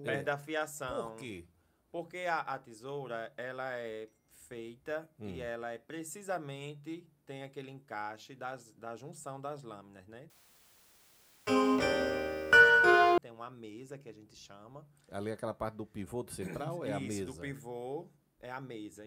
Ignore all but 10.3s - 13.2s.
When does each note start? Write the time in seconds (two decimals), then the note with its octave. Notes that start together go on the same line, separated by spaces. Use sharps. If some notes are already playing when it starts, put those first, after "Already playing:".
11.47 G#3 C4
11.79 D#2 D4 G5
12.53 A#4 D5 E5 F#6
12.84 F4 G#4